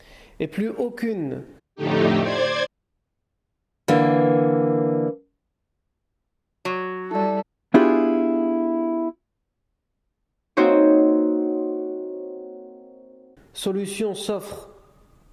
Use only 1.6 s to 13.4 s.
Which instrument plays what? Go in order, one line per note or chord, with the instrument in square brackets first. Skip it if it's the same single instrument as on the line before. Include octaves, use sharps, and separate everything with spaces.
[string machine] F2 A2 D3 A3 D#4 G4
C5 D5 G#6
[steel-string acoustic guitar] D3 E3 A#3
[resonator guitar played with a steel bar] F#3
[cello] G3 [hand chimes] E4 D5 [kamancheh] A4
[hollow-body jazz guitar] B3 D4 E4 F4 G4 G#4
[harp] A#3 C4 D#4 F#4 C5 C#5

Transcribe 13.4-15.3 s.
solution s'offre